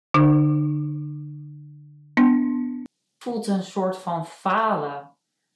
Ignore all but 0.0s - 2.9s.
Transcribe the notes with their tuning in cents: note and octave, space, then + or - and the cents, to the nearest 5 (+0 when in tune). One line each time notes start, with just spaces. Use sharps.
D3 +0 D#4 -45 C5 +0
B3 +10 D4 +0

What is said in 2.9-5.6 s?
Het voelt een soort van falen.